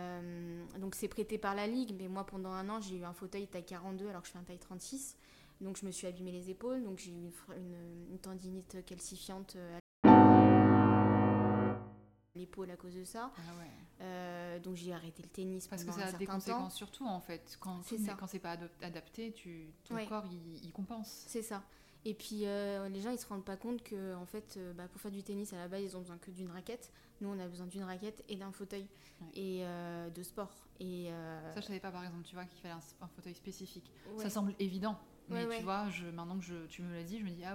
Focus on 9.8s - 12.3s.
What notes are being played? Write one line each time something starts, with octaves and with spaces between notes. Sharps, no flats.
G#1 G#2 B2 C4 F#5 A5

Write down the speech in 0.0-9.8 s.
donc c'est prêté par la ligue, mais moi pendant un an j'ai eu un fauteuil taille 42 alors que je fais un taille 36. Donc je me suis abîmé les épaules, donc j'ai eu une, tendinite calcifiante euh, à